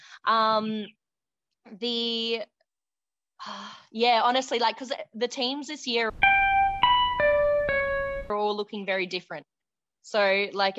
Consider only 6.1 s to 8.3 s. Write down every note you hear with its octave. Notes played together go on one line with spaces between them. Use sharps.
G5
B5
D5
C#5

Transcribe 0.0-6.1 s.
Um, the yeah, honestly, like because the teams this year